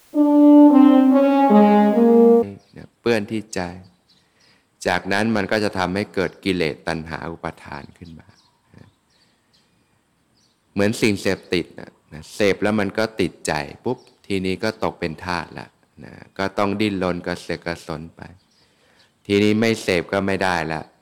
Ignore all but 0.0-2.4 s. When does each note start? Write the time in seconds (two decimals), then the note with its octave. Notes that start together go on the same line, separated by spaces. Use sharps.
0.15 D4
0.70 C4
1.10 C#4
1.49 G#3
1.94 A#3